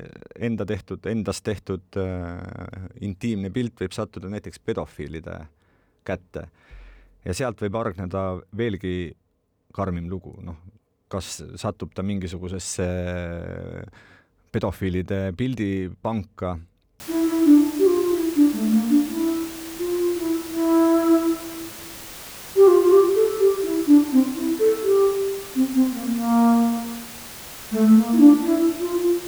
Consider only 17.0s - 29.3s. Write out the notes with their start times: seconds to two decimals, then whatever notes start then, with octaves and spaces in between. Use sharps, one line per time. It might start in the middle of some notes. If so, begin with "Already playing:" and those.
17.08 E4
17.27 E4
17.45 D4
17.79 G4
17.86 F4
18.11 E4
18.35 D4
18.53 A3
18.70 A#3
18.89 D4
19.07 E4
19.79 F4
20.15 E4
20.51 E4
22.56 G4
22.67 F4
22.84 F4
22.91 G4
23.15 A4
23.39 G4
23.63 E4
23.87 D4
24.12 C4
24.36 E4
24.59 A4
24.83 G4
25.55 C4
25.74 C4
25.92 A#3
26.09 A#3
27.72 A3
27.95 A#3
28.13 E4
28.19 D4
28.43 E4
28.80 F4